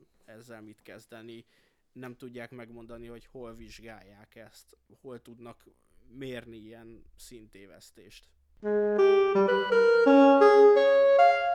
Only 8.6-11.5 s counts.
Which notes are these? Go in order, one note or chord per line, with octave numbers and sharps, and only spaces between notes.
G#3
G4
G3
B4
A#4
C#4
G#4
C#5
F5